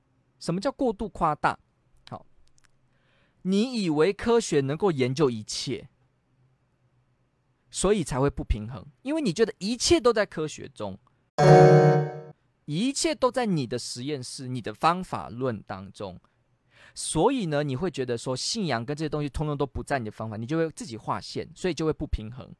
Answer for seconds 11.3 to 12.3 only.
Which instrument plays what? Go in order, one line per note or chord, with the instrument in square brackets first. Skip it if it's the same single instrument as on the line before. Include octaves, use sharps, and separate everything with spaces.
[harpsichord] D3
F#3
D#3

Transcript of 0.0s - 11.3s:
什么叫过度夸大？好，你以为科学能够研究一切，所以才会不平衡，因为你觉得一切都在科学中。